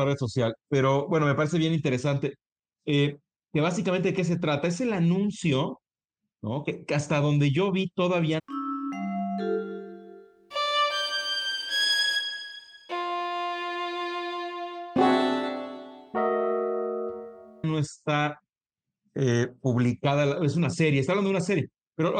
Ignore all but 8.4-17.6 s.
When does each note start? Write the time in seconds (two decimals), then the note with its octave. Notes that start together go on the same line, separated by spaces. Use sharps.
8.48 C#4 D#4 E6
8.92 G3 F5
9.38 F4 G4 A4
10.52 D5
10.92 G6
11.71 G#6
12.90 F4
14.96 C4 D4 F#4 G#4 E5
16.14 A3 F#4 A#4 D#5 E5